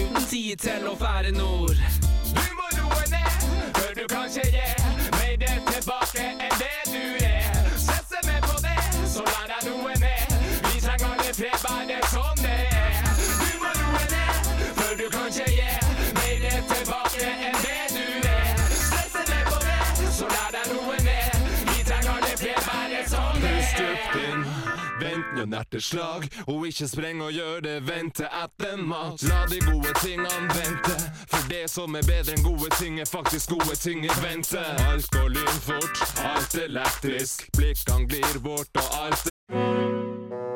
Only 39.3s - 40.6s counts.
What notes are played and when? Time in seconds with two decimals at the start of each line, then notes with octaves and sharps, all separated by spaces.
39.50 A2 F#3 B3
40.31 B2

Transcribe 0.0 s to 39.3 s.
uten tid til å fære nord. Du må roe ned, før du kanskje gir mer det tilbake enn det du hjerteslag, og ikke spreng og gjør det, vente etter mat. La de gode tingene vente, for det som er bedre enn gode ting, er faktisk gode ting i vente. Alt går lynfort, alt elektrisk, blikkene glir bort, og alt